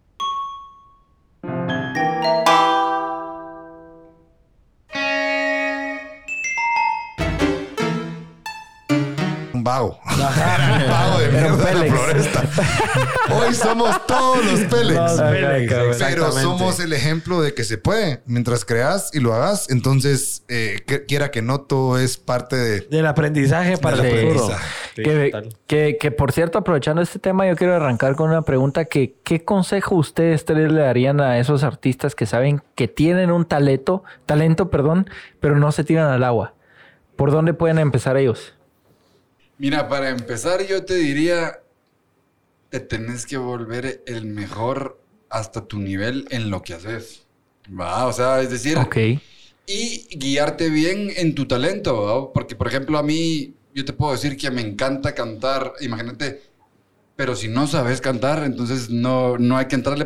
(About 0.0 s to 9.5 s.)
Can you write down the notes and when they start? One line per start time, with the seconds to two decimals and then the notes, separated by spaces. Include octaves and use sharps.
0.20 C#6
1.43 C2 F3
1.68 C2 G#6 G7
1.95 E3 A#3 G5 A#6
2.22 E5 A#5
2.46 E3 G4
4.95 C#4 D#5
6.28 E7
6.44 C7
6.58 A#5
6.76 A5
7.18 G#1 E2 D#3 E5 C#7
7.39 C#4 D4 G4 C5
7.78 E3 A#3 A4
8.46 A5
8.89 C#3 D4 F6 D7
9.18 D#3 F#3